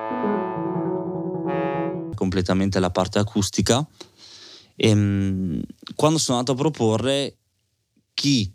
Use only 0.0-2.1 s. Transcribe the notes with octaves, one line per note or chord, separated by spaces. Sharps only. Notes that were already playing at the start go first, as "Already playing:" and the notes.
Already playing: A2
B3
G#3
F#3
E3
F#3
E3
F#3
E3
F#3
E3
F#3
E3
C#3 F#3
E3
F#3
E3
F#3
E3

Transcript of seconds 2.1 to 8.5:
completamente la parte acustica. E, ehm, quando sono andato a proporre chi